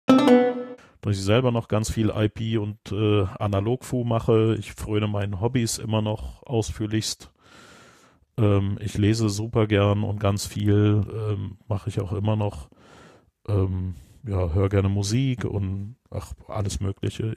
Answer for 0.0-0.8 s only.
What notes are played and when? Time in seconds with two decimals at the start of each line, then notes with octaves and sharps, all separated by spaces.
0.09 C4
0.18 D4
0.27 B3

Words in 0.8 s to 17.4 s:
dass ich selber noch ganz viel IP und äh, Analogfu mache. Ich fröne meinen Hobbys immer noch ausführlichst. Ähm, ich lese super gern und ganz viel ähm, mache ich auch immer noch. Ähm, ja, höre gerne Musik und ach, alles Mögliche.